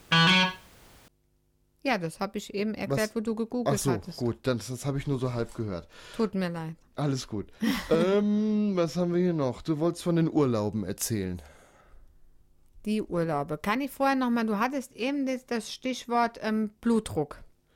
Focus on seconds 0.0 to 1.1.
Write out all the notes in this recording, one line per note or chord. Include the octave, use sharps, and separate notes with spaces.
E3
F#3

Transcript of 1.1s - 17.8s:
Ja, das habe ich eben erklärt, Was? wo du Ach gegoogelt so, hattest. gut, dann, das habe ich nur so halb gehört. Tut mir leid. Alles gut. ähm, was haben wir hier noch? Du wolltest von den Urlauben erzählen. Die Urlaube. Kann ich vorher nochmal, du hattest eben das, das Stichwort ähm, Blutdruck.